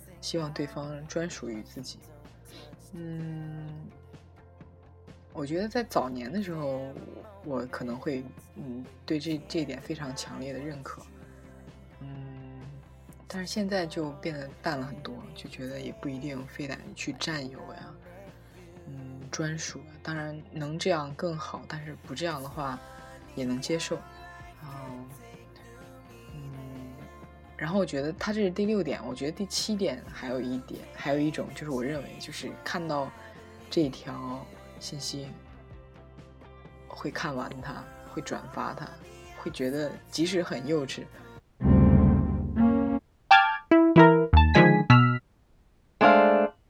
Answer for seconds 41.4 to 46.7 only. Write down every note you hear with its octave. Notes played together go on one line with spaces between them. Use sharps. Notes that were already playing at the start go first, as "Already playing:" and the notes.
F#1 D2 C3 G3 C4
A#3 C#4
G5 A5 D6 F6 G#6
E4
E3 E4 A#4
D#2 A5
D3 D#3 F3 G#3 G#5 B6
B2 E6 F6 B6
G#3 A3 D4 C5 F5